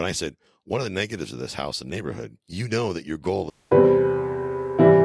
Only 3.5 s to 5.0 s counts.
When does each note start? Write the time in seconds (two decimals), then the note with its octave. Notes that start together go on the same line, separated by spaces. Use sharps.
3.71 E2 C3 G3 C4 B4
4.78 C3 E3 G3 E4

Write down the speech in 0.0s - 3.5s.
when I said, what are the negatives of this house and neighborhood? You know that your goal